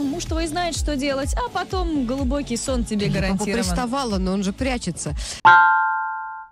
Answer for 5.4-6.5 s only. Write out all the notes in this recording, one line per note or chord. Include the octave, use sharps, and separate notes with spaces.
A5 C6 F6 G6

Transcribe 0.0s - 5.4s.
Муж твой знает, что делать, а потом глубокий сон тебе гарантирован. приставала, но он же прячется.